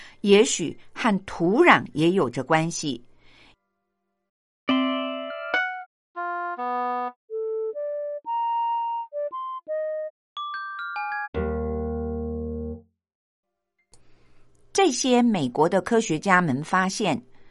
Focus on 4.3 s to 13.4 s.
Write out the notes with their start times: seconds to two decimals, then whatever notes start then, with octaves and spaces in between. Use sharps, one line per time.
4.69 C4 D5 E5 C6
5.30 F6
5.54 F#5
6.16 F4
6.58 B3
7.30 A4
7.74 D5
8.26 A#5
9.13 D5
9.32 C6
9.68 D#5
10.37 D6
10.54 G6
10.79 F6
10.96 G#5
11.12 G#6
11.34 D#2 G3